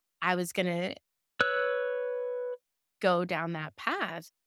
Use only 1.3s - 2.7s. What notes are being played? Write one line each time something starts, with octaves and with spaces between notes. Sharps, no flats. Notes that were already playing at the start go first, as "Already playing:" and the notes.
B4 C#5 E6 F#6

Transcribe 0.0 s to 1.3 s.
I was going to